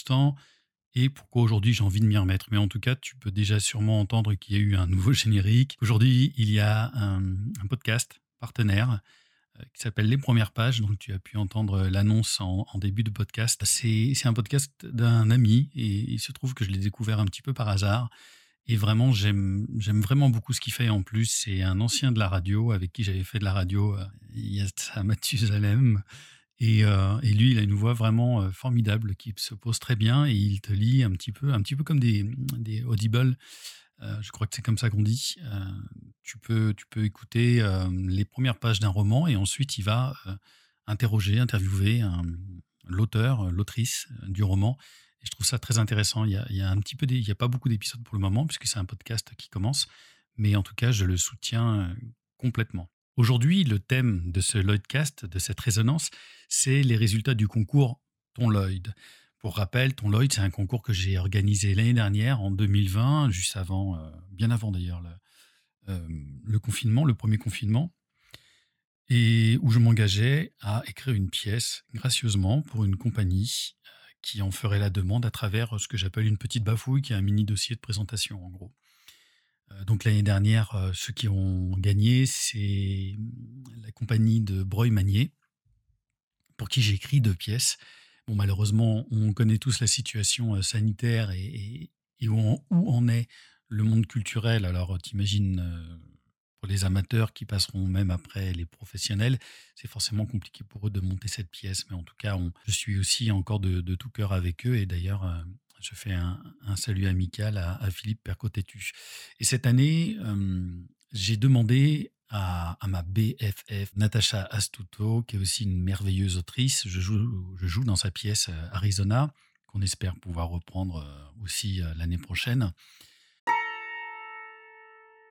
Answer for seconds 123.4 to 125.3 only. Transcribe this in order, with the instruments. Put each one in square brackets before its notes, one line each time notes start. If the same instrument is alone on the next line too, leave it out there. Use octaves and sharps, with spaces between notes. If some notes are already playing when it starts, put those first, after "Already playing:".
[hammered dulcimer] A4 A#5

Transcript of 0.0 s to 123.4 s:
temps et pourquoi aujourd'hui j'ai envie de m'y remettre. Mais en tout cas, tu peux déjà sûrement entendre qu'il y a eu un nouveau générique. Aujourd'hui, il y a un, podcast partenaire qui s'appelle Les Premières Pages. Donc, tu as pu entendre l'annonce en, début de podcast. C'est un podcast d'un ami et il se trouve que je l'ai découvert un petit peu par hasard. Et vraiment, j'aime vraiment beaucoup ce qu'il fait. En plus, c'est un ancien de la radio avec qui j'avais fait de la radio. Euh, il y a Mathusalem. Et, euh, et lui, il a une voix vraiment formidable qui se pose très bien et il te lit un petit peu, un petit peu comme des, des audibles euh, je crois que c'est comme ça qu'on dit. Euh, tu peux, tu peux écouter euh, les premières pages d'un roman et ensuite il va interroger, interviewer l'auteur, l'autrice du roman. Et je trouve ça très intéressant. Il y a, un petit peu, il y a pas beaucoup d'épisodes pour le moment puisque c'est un podcast qui commence, mais en tout cas, je le soutiens complètement. Aujourd'hui, le thème de ce Lloydcast, de cette résonance, c'est les résultats du concours Ton Lloyd. Pour rappel, ton Lloyd, c'est un concours que j'ai organisé l'année dernière, en 2020, juste avant, euh, bien avant d'ailleurs le, euh, le, confinement, le premier confinement, et où je m'engageais à écrire une pièce gracieusement pour une compagnie euh, qui en ferait la demande à travers ce que j'appelle une petite bafouille, qui est un mini dossier de présentation en gros. Donc l'année dernière, ceux qui ont gagné, c'est la compagnie de Breuil Magnier, pour qui j'ai écrit deux pièces Bon, malheureusement, on connaît tous la situation euh, sanitaire et, où, en, est le monde culturel. Alors, t'imagines, euh, pour les amateurs qui passeront même après les professionnels, c'est forcément compliqué pour eux de monter cette pièce. Mais en tout cas, je suis aussi encore de, tout cœur avec eux. Et d'ailleurs, euh, je fais un, salut amical à, Philippe Percotetu. Et cette année, j'ai demandé à, ma BFF Natacha Astuto, qui est aussi une merveilleuse autrice. Je joue, dans sa pièce euh, Arizona, qu'on espère pouvoir reprendre euh, aussi euh, l'année prochaine.